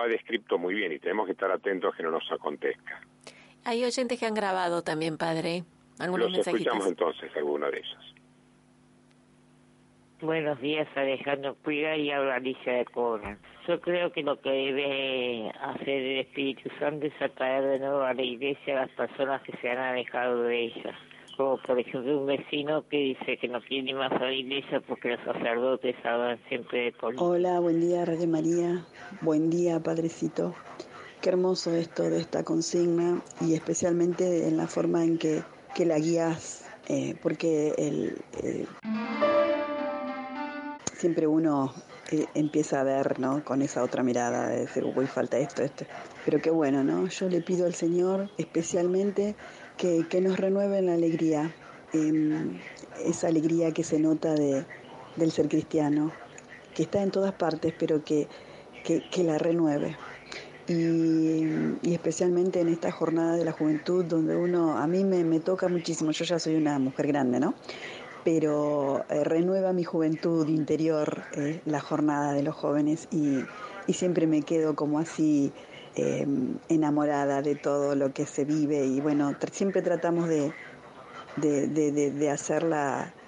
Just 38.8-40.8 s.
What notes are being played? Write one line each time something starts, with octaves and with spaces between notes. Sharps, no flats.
A3
A#3
C4
D4
E4 D5
E4
D4
C4
C4
D4